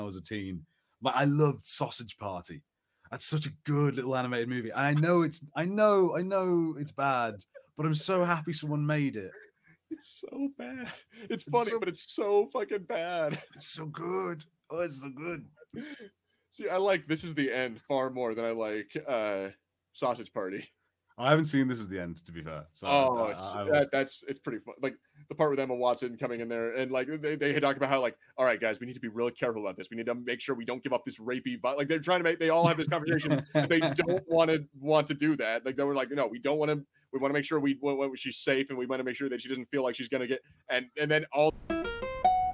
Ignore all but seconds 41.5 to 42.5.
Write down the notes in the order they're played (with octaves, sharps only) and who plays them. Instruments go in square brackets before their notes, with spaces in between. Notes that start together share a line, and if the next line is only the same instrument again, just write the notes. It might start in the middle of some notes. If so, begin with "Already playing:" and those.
[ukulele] E4
A#4
C5
F#5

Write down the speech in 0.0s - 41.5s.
was a teen. But I loved Sausage Party. That's such a good little animated movie. And I know it's I know, I know it's bad, but I'm so happy someone made it. It's so bad. It's funny, so- but it's so fucking bad. It's so good. Oh, it's so good. See, I like this is the end far more than I like uh Sausage Party. I haven't seen this is the end, to be fair. So Oh, I- it's, I- I- that, that's it's pretty fun. Like the part with Emma Watson coming in there and like they, they talk about how like, all right, guys, we need to be really careful about this. We need to make sure we don't give up this rapey. But like they're trying to make, they all have this conversation. they don't want to want to do that. Like they were like, no, we don't want to. We want to make sure we, we, we- she's safe and we want to make sure that she doesn't feel like she's gonna get. And and then all